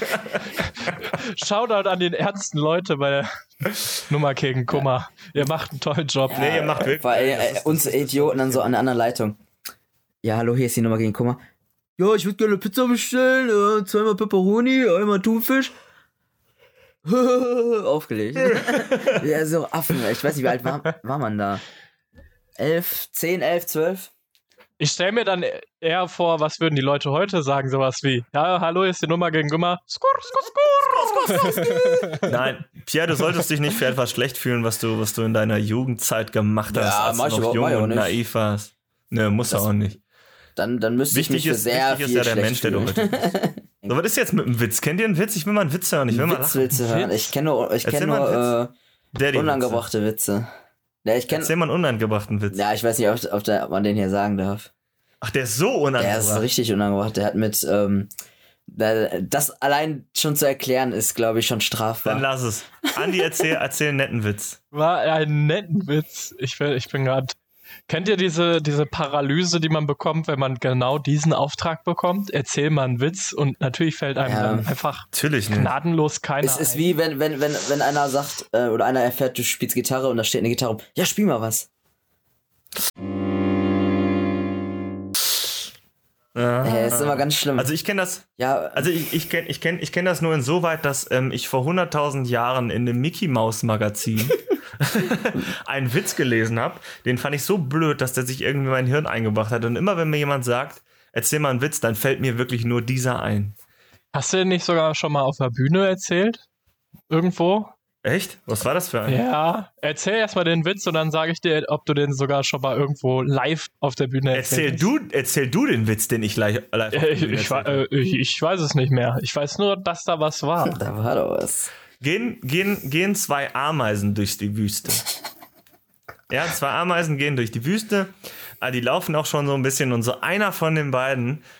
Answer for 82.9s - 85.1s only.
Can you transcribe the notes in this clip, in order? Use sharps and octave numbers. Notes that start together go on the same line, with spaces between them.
G2 C#4 F4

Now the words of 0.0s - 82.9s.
Shoutout an den ernsten Leute bei der Nummer gegen Kummer. Ihr macht einen tollen Job. Nee, ihr macht wirklich. Das äh, uns Idioten dann so an der anderen Leitung. Ja, hallo, hier ist die Nummer gegen Kummer. Ja, ich würde gerne Pizza bestellen, äh, zweimal Pepperoni, einmal Thunfisch. Aufgelegt. ja, so Affen. Ich weiß nicht, wie alt war, war man da? Elf, zehn, elf, zwölf? Ich stelle mir dann eher vor, was würden die Leute heute sagen, sowas wie, ja, hallo, ist die Nummer gegen Kummer. Skur, skur, skur. Nein, Pierre, du solltest dich nicht für etwas schlecht fühlen, was du, was du in deiner Jugendzeit gemacht hast, Ja, als mach du ich noch jung und nicht. naiv warst. Ne, muss er auch nicht. Dann, dann müsste ich mich Wichtig ist, sehr wichtig ist viel ja der Mensch, der du heute. So, was ist jetzt mit dem Witz? Kennt ihr einen Witz? Ich will mal einen Witz hören. Ich will mal Witz lachen. du hören? Ich kenne nur, ich kenn nur äh, unangebrachte Witze. Ja, ich kenn, Erzähl mal einen unangebrachten Witz. ja, ich weiß nicht, ob, ob, der, ob man den hier sagen darf. Ach, der ist so Der unangebracht. ist richtig unangebracht. Der hat mit, ähm, da- das allein schon zu erklären ist, glaube ich, schon Dann strafbar. lass es. Andi, erzähl, erzähl einen netten Witz. War ein netten Witz. Ich, will, ich bin gerade. Kennt ihr diese, diese Paralyse, die man bekommt, wenn man genau diesen Auftrag bekommt? Erzähl mal einen Witz und natürlich fällt einem Ja. dann einfach gnadenlos keiner Es ist ein. wie, wenn, wenn, wenn, wenn einer sagt, äh, oder einer erfährt, du spielst Gitarre und da steht eine Gitarre rum. Ja, spiel mal was.